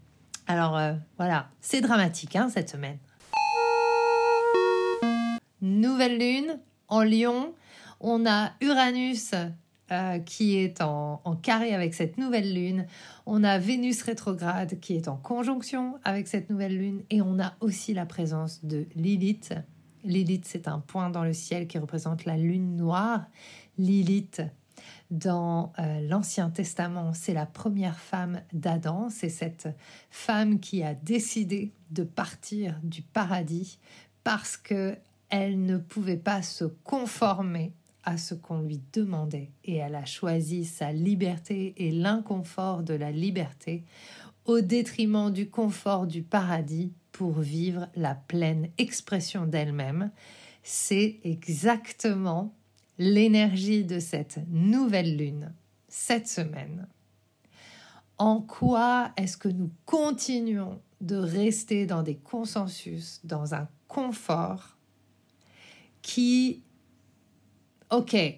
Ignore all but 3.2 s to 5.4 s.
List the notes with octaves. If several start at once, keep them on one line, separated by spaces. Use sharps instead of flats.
G#5 A5
A#4
F#4
A#3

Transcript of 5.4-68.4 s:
Nouvelle lune en Lion. On a Uranus euh, qui est en, carré avec cette nouvelle lune. On a Vénus rétrograde qui est en conjonction avec cette nouvelle lune. Et on a aussi la présence de Lilith. Lilith, c'est un point dans le ciel qui représente la lune noire. Lilith, dans euh, l'Ancien Testament, c'est la première femme d'Adam, c'est cette femme qui a décidé de partir du paradis parce que elle ne pouvait pas se conformer à ce qu'on lui demandait et elle a choisi sa liberté et l'inconfort de la liberté au détriment du confort du paradis pour vivre la pleine expression d'elle-même. C'est exactement l'énergie de cette nouvelle lune cette semaine. En quoi est-ce que nous continuons de rester dans des consensus, dans un confort qui, ok,